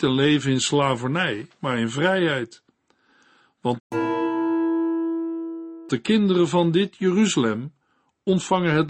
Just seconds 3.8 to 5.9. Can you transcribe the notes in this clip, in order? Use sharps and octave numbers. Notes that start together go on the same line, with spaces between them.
E4 A#4 A5